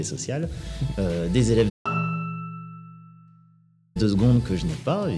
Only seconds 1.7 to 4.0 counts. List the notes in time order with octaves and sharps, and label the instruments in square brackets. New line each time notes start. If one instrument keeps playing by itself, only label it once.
[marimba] A#2 E3 [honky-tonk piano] E6